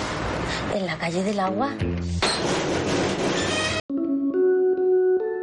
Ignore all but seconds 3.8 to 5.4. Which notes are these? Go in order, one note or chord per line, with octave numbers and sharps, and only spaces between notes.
C#4
E4
C#4
F#4
F#4
A4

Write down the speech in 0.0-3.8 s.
En la calle del agua.